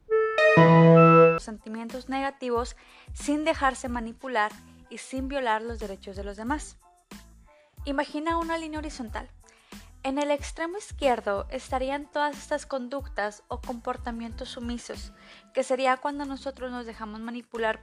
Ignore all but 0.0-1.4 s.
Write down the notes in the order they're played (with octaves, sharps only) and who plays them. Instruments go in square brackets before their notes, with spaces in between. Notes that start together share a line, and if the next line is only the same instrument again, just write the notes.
[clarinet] A4
[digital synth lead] D#5
[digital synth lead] E3 [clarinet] B5
[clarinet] E6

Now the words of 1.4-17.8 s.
sentimientos negativos sin dejarse manipular y sin violar los derechos de los demás. Imagina una línea horizontal. En el extremo izquierdo estarían todas estas conductas o comportamientos sumisos, que sería cuando nosotros nos dejamos manipular